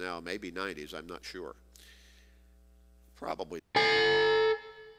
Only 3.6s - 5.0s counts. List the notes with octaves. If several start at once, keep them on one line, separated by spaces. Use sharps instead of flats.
A4 G#5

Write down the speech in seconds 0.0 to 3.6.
now, maybe 90s, I'm not sure probably